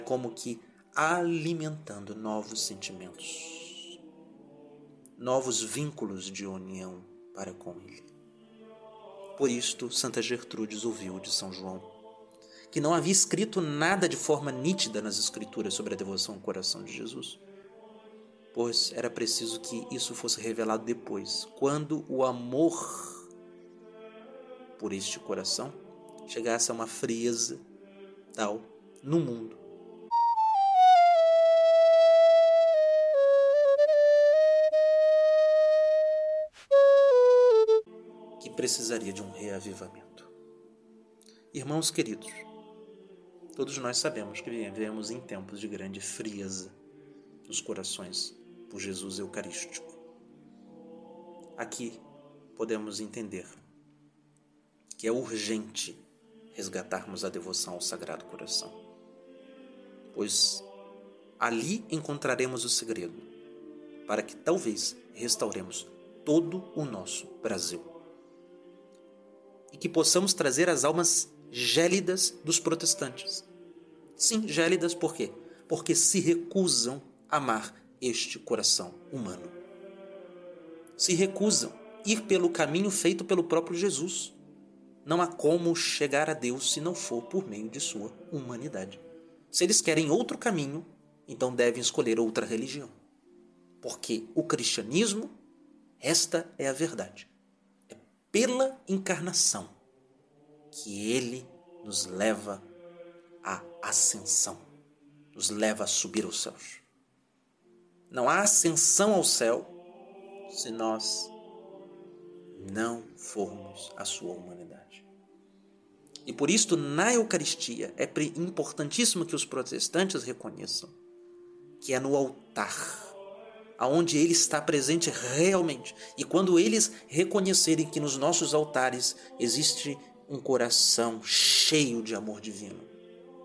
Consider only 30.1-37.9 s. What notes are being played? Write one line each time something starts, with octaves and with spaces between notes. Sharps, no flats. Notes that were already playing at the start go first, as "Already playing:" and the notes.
Already playing: A#5
A5
G5
F#5
F5
E5
D#5
C#5
D5
C#5
D5
D#5
D5
D#5
D#5
C#5
B4
A4
A4